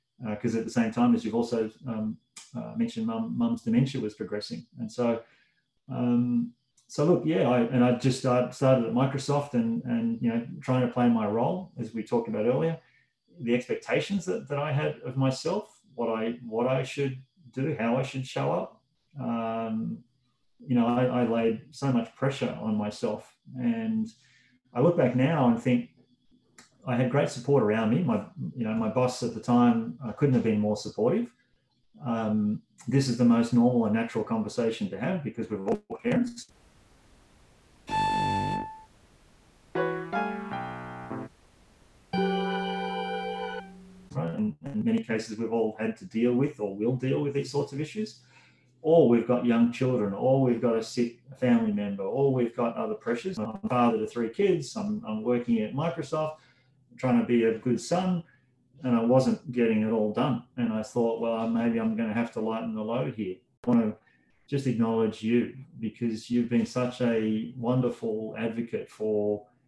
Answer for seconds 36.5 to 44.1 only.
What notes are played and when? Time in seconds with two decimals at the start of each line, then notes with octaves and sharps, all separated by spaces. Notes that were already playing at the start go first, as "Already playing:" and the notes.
37.89 G1 A5
39.75 E3 F#4 B4 C#5
40.13 G3 A3 F5 G#5
40.51 B1 G5
41.10 A2 C3
42.13 F#3 G4 A4 B4 G5 F#6